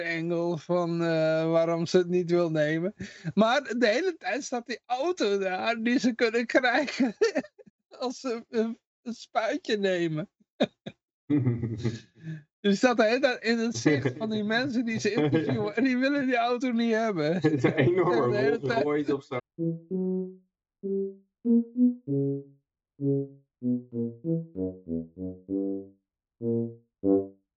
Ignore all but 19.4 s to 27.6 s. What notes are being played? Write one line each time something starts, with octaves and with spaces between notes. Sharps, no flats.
E3
F#3
G3
A#3
B3
C#3
C#3
B2
A#2
E3
F#2
E2
F#2
G2
A#2
G2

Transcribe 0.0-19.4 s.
engel van eh, waarom ze het niet wil nemen. Maar de hele tijd staat die auto daar die ze kunnen krijgen als ze een, een spuitje nemen. Die staat de in het zicht van die mensen die ze interviewen en die willen die auto niet hebben. Het is een enorme of zo.